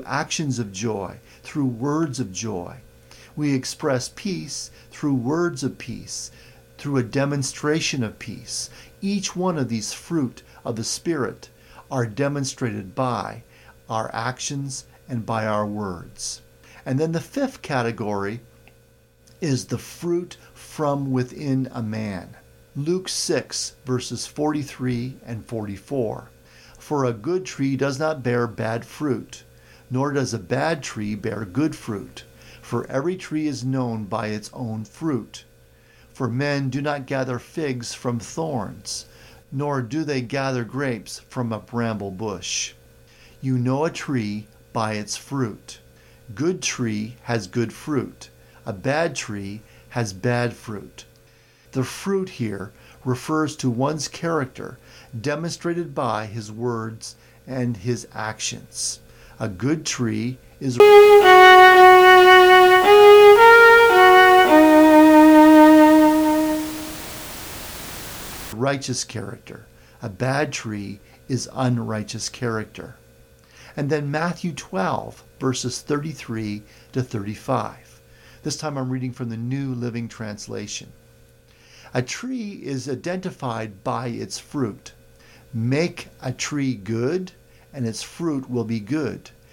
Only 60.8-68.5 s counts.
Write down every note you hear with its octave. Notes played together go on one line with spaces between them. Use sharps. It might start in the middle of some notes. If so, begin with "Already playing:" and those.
Already playing: G#4
F#4
F#4
G#4
A#4
F#4
D#4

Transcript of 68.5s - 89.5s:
righteous character. A bad tree is unrighteous character. And then Matthew 12, verses 33 to 35. This time I'm reading from the New Living Translation. A tree is identified by its fruit. Make a tree good, and its fruit will be good.